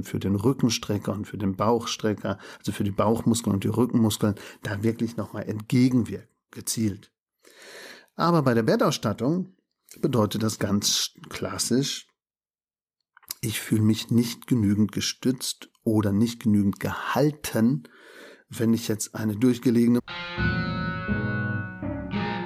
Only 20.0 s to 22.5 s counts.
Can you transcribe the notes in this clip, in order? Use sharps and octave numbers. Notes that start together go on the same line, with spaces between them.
F3
D#1 A1 F2 F#3
G#2 B2 G#3
D1 C#4 D4
A#2 F3 F#3 G#3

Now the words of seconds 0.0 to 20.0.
für den Rückenstrecker und für den Bauchstrecker, also für die Bauchmuskeln und die Rückenmuskeln, da wirklich nochmal entgegenwirken, gezielt. Aber bei der Bettausstattung bedeutet das ganz klassisch, ich fühle mich nicht genügend gestützt oder nicht genügend gehalten, wenn ich jetzt eine durchgelegene